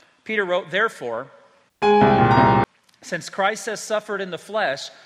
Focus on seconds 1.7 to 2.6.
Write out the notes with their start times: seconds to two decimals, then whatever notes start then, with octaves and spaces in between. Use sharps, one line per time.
1.82 G#3 G#5
2.01 C2
2.07 G5
2.18 A#2
2.31 A#5
2.37 C2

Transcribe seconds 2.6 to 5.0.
since Christ has suffered in the flesh,